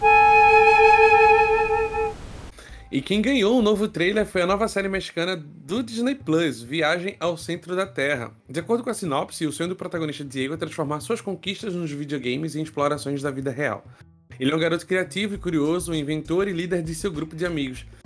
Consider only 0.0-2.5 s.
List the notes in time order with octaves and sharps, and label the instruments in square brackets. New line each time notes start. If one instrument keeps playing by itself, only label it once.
[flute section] A4 G#5